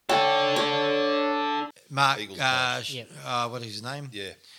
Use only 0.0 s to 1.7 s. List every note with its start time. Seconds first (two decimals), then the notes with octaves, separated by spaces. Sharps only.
0.09 D4 A4 C#5 G5
0.56 C#5